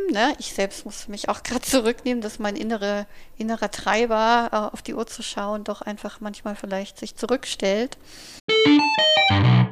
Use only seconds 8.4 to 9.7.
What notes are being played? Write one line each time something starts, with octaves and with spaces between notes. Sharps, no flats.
A4
D4
A5
D#5
G5
G2
B1